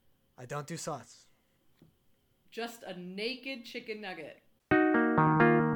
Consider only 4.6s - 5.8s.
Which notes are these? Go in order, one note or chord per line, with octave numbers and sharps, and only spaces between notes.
D#4 F#4
A#3
D#3
A#3 F4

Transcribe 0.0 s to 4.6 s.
I don't do sauce. Just a naked chicken nugget.